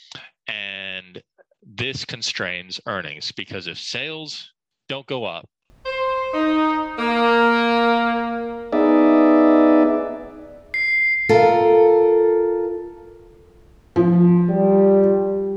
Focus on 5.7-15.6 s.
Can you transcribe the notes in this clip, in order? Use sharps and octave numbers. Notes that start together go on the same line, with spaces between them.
C5
D#4
A#3
B3 D#4 G#4 D5 E5
C7
F4 A4 A#4
F3
G3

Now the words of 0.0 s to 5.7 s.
And this constrains earnings because if sales don't go up,